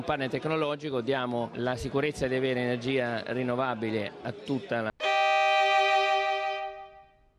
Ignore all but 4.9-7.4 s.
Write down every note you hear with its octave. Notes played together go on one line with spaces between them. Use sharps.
G4 D#5